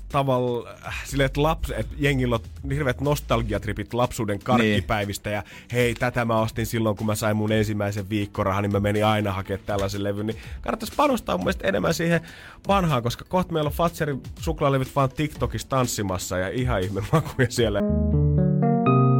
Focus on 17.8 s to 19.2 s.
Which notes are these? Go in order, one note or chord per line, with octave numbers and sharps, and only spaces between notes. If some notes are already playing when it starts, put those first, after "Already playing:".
Already playing: G#3
D#2
D3
F#3
A#3
C3 D#6